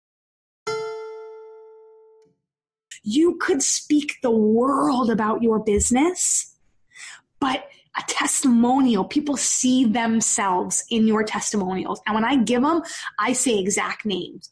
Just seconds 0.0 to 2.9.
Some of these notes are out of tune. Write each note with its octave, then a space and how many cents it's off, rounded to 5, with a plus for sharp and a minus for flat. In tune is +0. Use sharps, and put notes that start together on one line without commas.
A4 +0 F5 -25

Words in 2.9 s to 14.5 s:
You could speak the world about your business, but a testimonial. People see themselves in your testimonials. And when I give them, I say exact names.